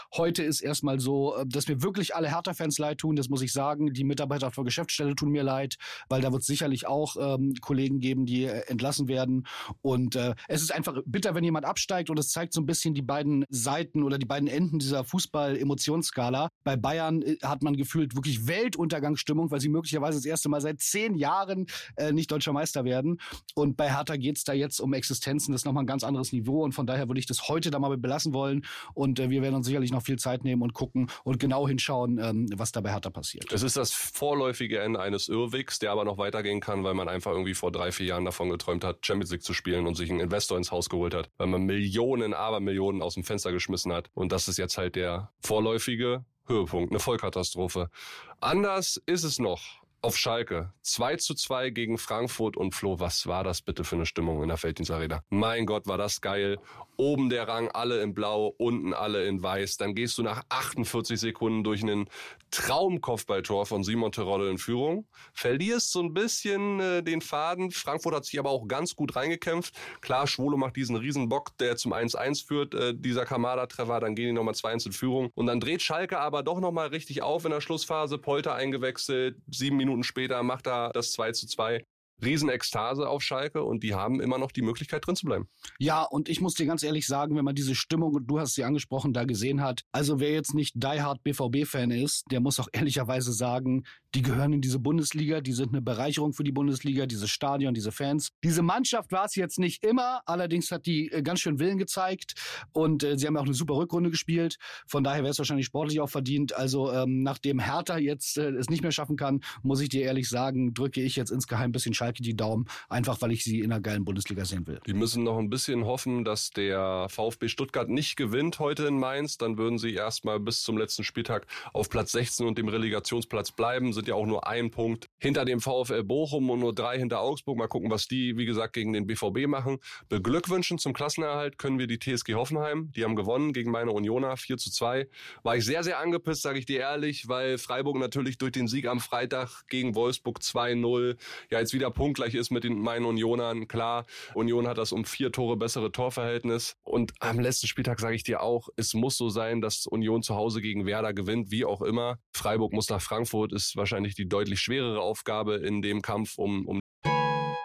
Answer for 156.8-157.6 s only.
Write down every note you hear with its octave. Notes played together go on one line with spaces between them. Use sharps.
D3 E3 A3 B4 C#5 G#5 B5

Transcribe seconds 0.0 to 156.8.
Heute ist erstmal so, äh, dass mir wirklich alle Hertha-Fans leid tun. Das muss ich sagen. Die Mitarbeiter der Geschäftsstelle tun mir leid, weil da wird sicherlich auch ähm, Kollegen geben, die äh, entlassen werden. Und äh, es ist einfach bitter, wenn jemand absteigt. Und es zeigt so ein bisschen die beiden Seiten oder die beiden Enden dieser Fußball-Emotionsskala. Bei Bayern äh, hat man gefühlt wirklich Weltuntergangsstimmung, weil sie möglicherweise das erste Mal seit zehn Jahren äh, nicht deutscher Meister werden. Und bei Hertha geht's da jetzt um Existenzen. Das ist nochmal ein ganz anderes Niveau. Und von daher würde ich das heute da mal belassen wollen. Und äh, wir werden uns sicherlich noch viel Zeit nehmen und gucken und genau hinschauen, ähm, was da bei Hertha passiert. Es ist das vorläufige Ende eines Irrwegs, der aber noch weitergehen kann, weil man einfach irgendwie vor drei, vier Jahren davon geträumt hat, Champions League zu spielen und sich einen Investor ins Haus geholt hat, weil man Millionen, aber Millionen aus dem Fenster geschmissen hat. Und das ist jetzt halt der vorläufige Höhepunkt, eine Vollkatastrophe. Anders ist es noch auf Schalke. 2 zu 2 gegen Frankfurt und Flo, was war das bitte für eine Stimmung in der Felddienstarena? Mein Gott, war das geil. Oben der Rang, alle in blau, unten alle in weiß. Dann gehst du nach 48 Sekunden durch einen Traumkopfballtor von Simon Terodde in Führung. Verlierst so ein bisschen äh, den Faden. Frankfurt hat sich aber auch ganz gut reingekämpft. Klar, Schwolo macht diesen Riesenbock, der zum 1-1 führt, äh, dieser Kamada-Treffer. Dann gehen die nochmal 2-1 in Führung. Und dann dreht Schalke aber doch nochmal richtig auf in der Schlussphase. Polter eingewechselt. Sieben Minuten später macht er das 2 zu 2. Riesenekstase auf Schalke und die haben immer noch die Möglichkeit drin zu bleiben. Ja, und ich muss dir ganz ehrlich sagen, wenn man diese Stimmung, und du hast sie angesprochen, da gesehen hat, also wer jetzt nicht Die Hard BVB-Fan ist, der muss auch ehrlicherweise sagen, die gehören in diese Bundesliga, die sind eine Bereicherung für die Bundesliga, dieses Stadion, diese Fans. Diese Mannschaft war es jetzt nicht immer, allerdings hat die äh, ganz schön Willen gezeigt und äh, sie haben auch eine super Rückrunde gespielt. Von daher wäre es wahrscheinlich sportlich auch verdient. Also ähm, nachdem Hertha jetzt äh, es nicht mehr schaffen kann, muss ich dir ehrlich sagen, drücke ich jetzt insgeheim ein bisschen Schalke die Daumen, einfach weil ich sie in einer geilen Bundesliga sehen will. Die müssen noch ein bisschen hoffen, dass der VfB Stuttgart nicht gewinnt heute in Mainz. Dann würden sie erstmal bis zum letzten Spieltag auf Platz 16 und dem Relegationsplatz bleiben sind ja auch nur ein Punkt hinter dem VfL Bochum und nur drei hinter Augsburg. Mal gucken, was die, wie gesagt, gegen den BVB machen. Beglückwünschen zum Klassenerhalt können wir die TSG Hoffenheim. Die haben gewonnen gegen meine Unioner 4 zu 2. War ich sehr, sehr angepisst, sage ich dir ehrlich, weil Freiburg natürlich durch den Sieg am Freitag gegen Wolfsburg 2-0 ja jetzt wieder punktgleich ist mit den meinen Unionern. Klar, Union hat das um vier Tore bessere Torverhältnis. Und am letzten Spieltag sage ich dir auch, es muss so sein, dass Union zu Hause gegen Werder gewinnt, wie auch immer. Freiburg muss nach Frankfurt, ist wahrscheinlich die deutlich schwerere Aufgabe in dem Kampf um, um